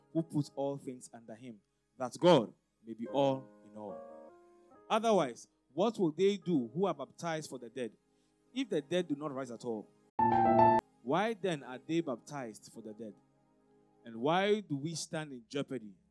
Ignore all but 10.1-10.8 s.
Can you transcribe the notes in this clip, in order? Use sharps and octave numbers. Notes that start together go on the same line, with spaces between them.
A#2 A5
G5
A#2 E5
A5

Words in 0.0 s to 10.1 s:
who put all things under him, that God may be all in all. Otherwise, what will they do who are baptized for the dead? If the dead do not rise at all,